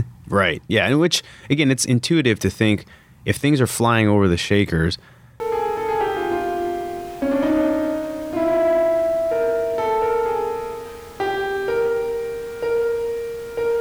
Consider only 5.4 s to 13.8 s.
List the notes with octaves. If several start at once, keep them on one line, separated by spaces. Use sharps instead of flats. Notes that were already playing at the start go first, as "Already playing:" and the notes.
Already playing: A4 A#4
G#4
A4
G#4
G4
F4
F4
C#4
D4
D#4
F4
E4
A#4
A4
A#4
G#4
G4
A#4
A#4
A#4